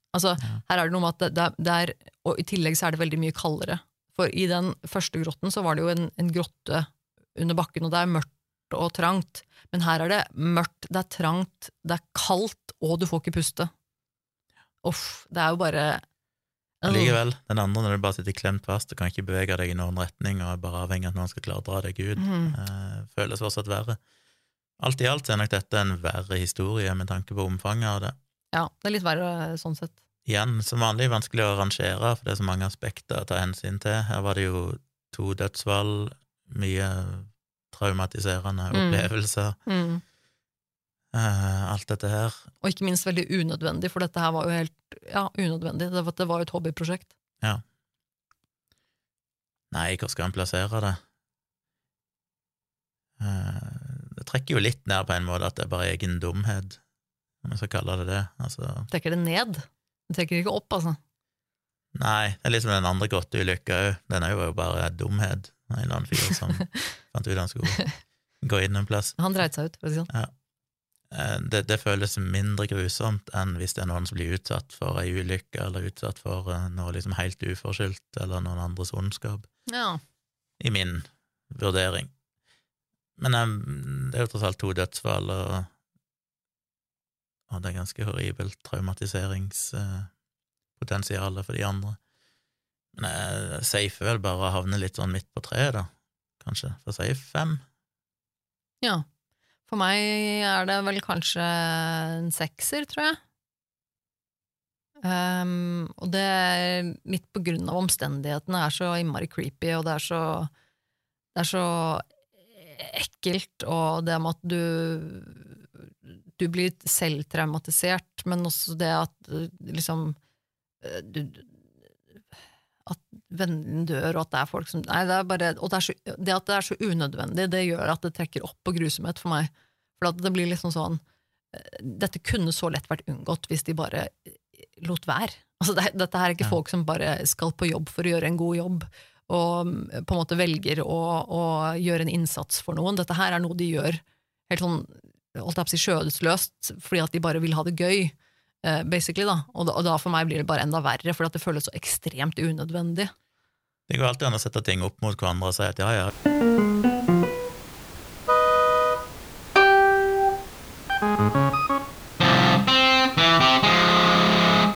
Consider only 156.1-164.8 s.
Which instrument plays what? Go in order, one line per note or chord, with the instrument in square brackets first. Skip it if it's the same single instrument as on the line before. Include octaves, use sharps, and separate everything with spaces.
[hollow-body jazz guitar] D4
A#3
G#3
B3
F3
B4
[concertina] B4 D#5
[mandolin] G4
[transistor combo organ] G5
G#3
G#2
C#3
D#6
C#4
[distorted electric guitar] C2 F3
C4
E3
C4 G4
F3 G#3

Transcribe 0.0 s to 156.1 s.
Altså, Her er det noe med at det, det er Og i tillegg så er det veldig mye kaldere. For i den første grotten så var det jo en, en grotte under bakken, og det er mørkt og trangt. Men her er det mørkt, det er trangt, det er kaldt, og du får ikke puste. Uff, det er jo bare Likevel, den andre når du bare sitter klemt fast og kan ikke bevege deg i noen retning og er bare avhengig av at noen skal klare å dra deg ut, mm. eh, føles fortsatt verre. Alt i alt er nok dette en verre historie med tanke på omfanget av det. Ja, det er litt verre sånn sett. Igjen, som vanlig vanskelig å rangere, for det er så mange aspekter å ta hensyn til. Her var det jo to dødsfall, mye traumatiserende Mm. opplevelser, Mm. Eh, alt dette her. Og ikke minst veldig unødvendig, for dette her var jo helt ja, unødvendig. Det var, det var jo et hobbyprosjekt. Nei, hvor skal en plassere det? Uh, Det trekker jo litt ned på en måte at det er bare egen dumhet, om jeg skal kalle det det. Altså, Trekker det ned. Det trekker ikke opp, altså. nei, det er liksom den andre grotteulykka òg. Den er jo bare dumhet. En eller annen fyr som fant ut han skulle gå inn en plass. Han dreit seg ut, for å si det sånn. Eh, Det, det føles mindre grusomt enn hvis det er noen som blir utsatt for ei ulykke, eller utsatt for eh, noe liksom helt uforskyldt, eller noen andres ondskap. Ja. i min vurdering. Men jeg, det er jo tross alt to dødsfall, og, og det er ganske horribelt traumatiseringspotensial for de andre. Men jeg safer vel bare å havne litt sånn midt på treet, da, kanskje. For safe fem. ja. For meg er det vel kanskje en sekser, tror jeg. Um, og det er litt på grunn av omstendighetene. Er så innmari creepy, og det er så Det er så ekkelt, og det med at du du blir selvtraumatisert, men også det at eh, liksom eh, du, vennen dør, og at det er folk som Nei, det er bare Og det, er så, det at det er så unødvendig, det gjør at det trekker opp på grusomhet for meg. For at det blir liksom sånn eh, Dette kunne så lett vært unngått hvis de bare lot være. Altså, det, dette her er ikke Ja. folk som bare skal på jobb for å gjøre en god jobb, og mm, på en måte velger å, å gjøre en innsats for noen. Dette her er noe de gjør helt sånn holdt jeg på å si skjødesløst, fordi at de bare vil ha det gøy, eh, basically, da. Og, da. og da for meg blir det bare enda verre, fordi at det føles så ekstremt unødvendig. Det går alltid an å sette ting opp mot hverandre og si at ja, ja,